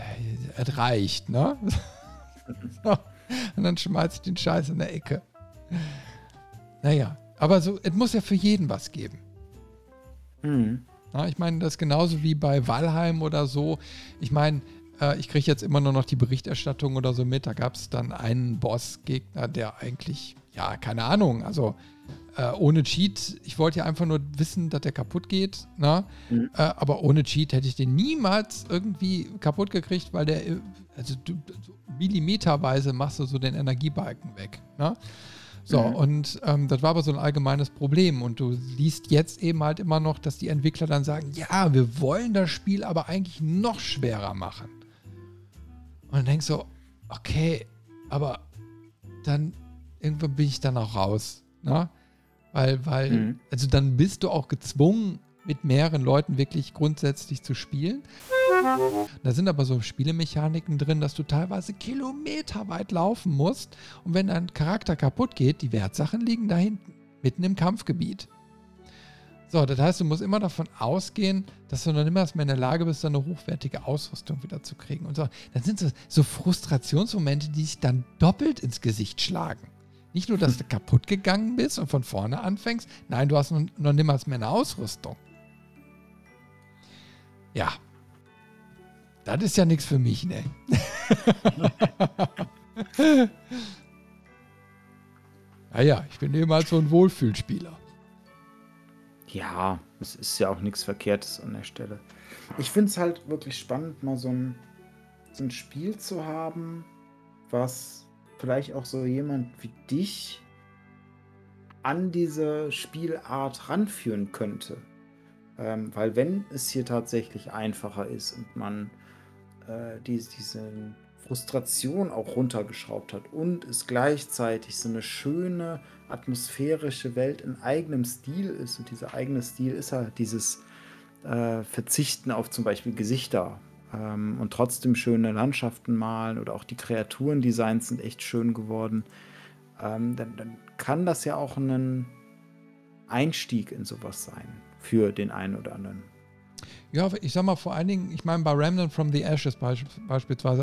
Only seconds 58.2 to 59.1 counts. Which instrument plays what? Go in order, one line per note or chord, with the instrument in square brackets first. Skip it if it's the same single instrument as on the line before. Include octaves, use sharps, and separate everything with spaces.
[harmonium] C5
F#4
C4
C3
G#2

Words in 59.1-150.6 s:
Da sind aber so Spielemechaniken drin, dass du teilweise kilometerweit laufen musst. Und wenn dein Charakter kaputt geht, die Wertsachen liegen da hinten, mitten im Kampfgebiet. So, das heißt, du musst immer davon ausgehen, dass du noch niemals mehr in der Lage bist, eine hochwertige Ausrüstung wieder zu kriegen. Und so, dann sind so, so Frustrationsmomente, die sich dann doppelt ins Gesicht schlagen. Nicht nur, dass du kaputt gegangen bist und von vorne anfängst, nein, du hast noch, noch niemals mehr eine Ausrüstung. Ja. Das ist ja nichts für mich, ne? naja, ich bin eben halt so ein Wohlfühlspieler. Ja, es ist ja auch nichts Verkehrtes an der Stelle. Ich finde es halt wirklich spannend, mal so ein, so ein Spiel zu haben, was vielleicht auch so jemand wie dich an diese Spielart ranführen könnte. Ähm, weil wenn es hier tatsächlich einfacher ist und man äh, die, diese Frustration auch runtergeschraubt hat und es gleichzeitig so eine schöne atmosphärische Welt in eigenem Stil ist und dieser eigene Stil ist halt dieses äh, Verzichten auf zum Beispiel Gesichter ähm, und trotzdem schöne Landschaften malen oder auch die Kreaturendesigns sind echt schön geworden, ähm, dann, dann kann das ja auch ein Einstieg in sowas sein für den einen oder anderen. Ja, ich sag mal vor allen Dingen, ich meine, bei Remnant from the Ashes beispielsweise